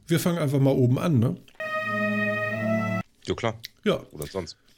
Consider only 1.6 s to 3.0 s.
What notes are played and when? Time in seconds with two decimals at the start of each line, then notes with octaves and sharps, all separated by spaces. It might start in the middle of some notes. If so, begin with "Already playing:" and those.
Already playing: D#5
1.80 A2 G#3
2.52 A2 F#3 A3 E5